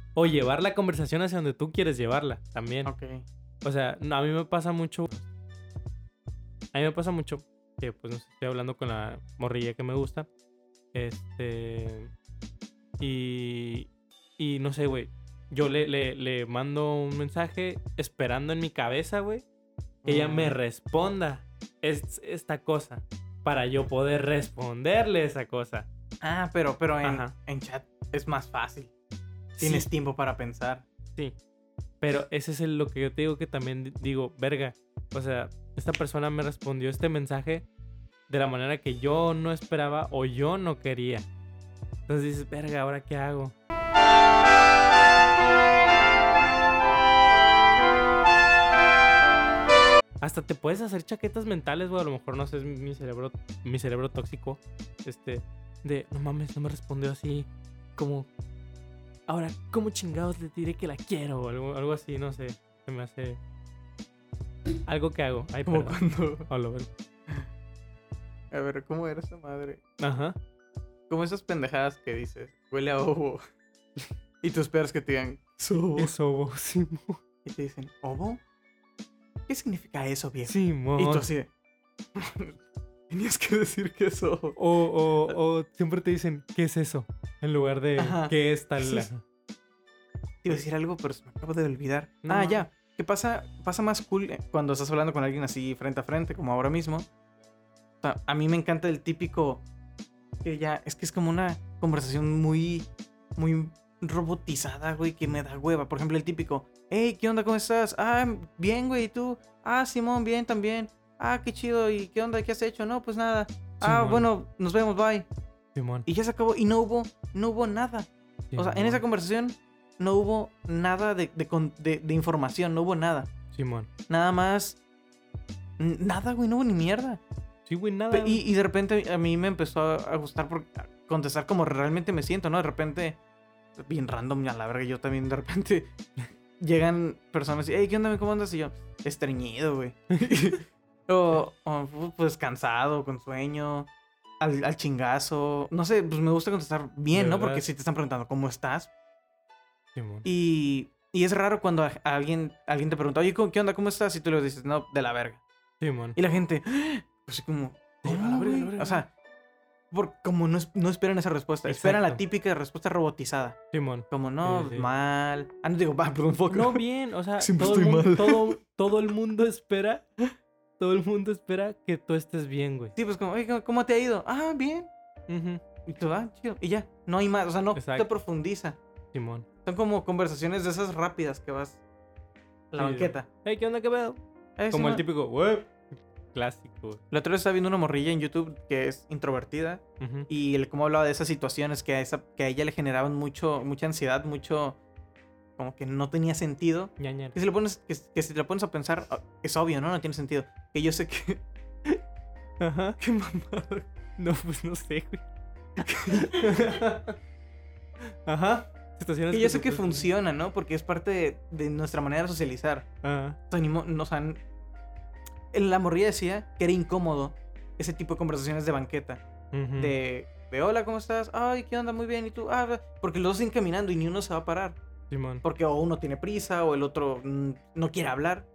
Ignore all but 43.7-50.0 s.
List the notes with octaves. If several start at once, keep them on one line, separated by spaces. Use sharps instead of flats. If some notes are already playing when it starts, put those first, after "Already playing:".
Already playing: E4
A3 D4 G4 F5 A5
B3 D4 G4 E5 G5
B3 F4 F5 A5
B3 F4
A3 C4 E4 G4 F5 A5
C4 F4 F5 A5
C4 E4 G4 G5 B5
A3 E4 G4
B3 F4
B3 F4 F5 A5
B3 F4 E5 G5
A3 D4 F4
C4 F4 B4 D5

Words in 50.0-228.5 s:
Hasta te puedes hacer chaquetas mentales, güey. A lo mejor no sé, es mi cerebro, mi cerebro tóxico. Este, de, no mames, no me respondió así. Como, ahora, ¿cómo chingados le diré que la quiero? O algo, algo así, no sé. Se me hace. Algo que hago. Ay, Como cuando... Hola, güey. A ver, ¿cómo era esa madre? Ajá. Como esas pendejadas que dices, huele a ovo. y tú esperas que te digan. Eso, Simón. Y te dicen, ¿ovo? ¿Qué significa eso, viejo? Simón. Y tú así de... Tenías que decir que eso... O, o, o siempre te dicen, ¿qué es eso? En lugar de, Ajá. ¿qué es tal? Sí, sí. Te iba a decir algo, pero se me acabo de olvidar. No ah, ya. ¿Qué pasa? Pasa más cool eh, cuando estás hablando con alguien así frente a frente, como ahora mismo. O sea, a mí me encanta el típico que ya es que es como una conversación muy muy robotizada, güey, que me da hueva. Por ejemplo, el típico, hey, ¿qué onda? ¿Cómo estás? Ah, bien, güey, ¿y tú? Ah, Simón, bien también. Ah, qué chido. ¿Y qué onda? ¿Qué has hecho? No, pues nada. Ah, Simón. bueno, nos vemos, bye. Simón. Y ya se acabó y no hubo, no hubo nada. O sea, en esa conversación no hubo nada de, de de- de información, no hubo nada. Simón. Nada más. Nada, güey, no hubo ni mierda. Sí, güey, nada. Pe- Y, y de repente a mí me empezó a gustar por contestar como realmente me siento, ¿no? De repente, bien random, a la verga, yo también de repente llegan personas y, hey, ¿qué onda? ¿Cómo andas? Y yo, estreñido, güey. O, o, pues cansado, con sueño, al, al chingazo. No sé, pues me gusta contestar bien, ¿no? Porque si te están preguntando cómo estás. Simón. Y, y es raro cuando a- a alguien, alguien te pregunta, oye, ¿cómo- ¿qué onda? ¿Cómo estás? Y tú le dices, no, de la verga. Simón. Y la gente, así como, Sí, a la "¿Cómo, verga, güey?". a la verga. O sea, por, como no, es- no esperan esa respuesta, esperan la típica respuesta robotizada. Simón. Como, no, Sí, sí. mal. Ah, no digo, va, perdón, fuck. No, bien, o sea, Siempre todo el, mundo, mal. todo, todo el mundo espera, todo el mundo espera que tú estés bien, güey. Sí, pues como, oye, ¿cómo- ¿cómo te ha ido? Ah, bien. Ujú, Y tú, ah, chido. Y ya, no hay más, o sea, no Exacto. te profundiza. Simón. Son como conversaciones de esas rápidas que vas a la Sí, banqueta. Hey, ¿qué onda, qué pedo? Eh, Como el típico, güey. Clásico. La otra vez estaba viendo una morrilla en YouTube que es introvertida y el cómo hablaba de esas situaciones que a, esa, que a ella le generaban mucho, mucha ansiedad, mucho como que no tenía sentido. Ñaña. Que si, lo pones, que, que si te lo pones a pensar, ah, es obvio, ¿no? No tiene sentido. Que yo sé que... Ajá. Qué mamada. No, pues no sé, güey. Ajá. Situaciones Que yo sé que funciona, ¿no? Porque es parte de, de nuestra manera de socializar. Ajá. O sea, no, o sea, la morrilla decía que era incómodo ese tipo de conversaciones de banqueta. De, de hola, ¿cómo estás? Ay, ¿qué onda? Muy bien. ¿Y tú? Ah, bla". porque los dos siguen caminando y ni uno se va a parar. Simón. Porque o uno tiene prisa o el otro mm, no quiere hablar.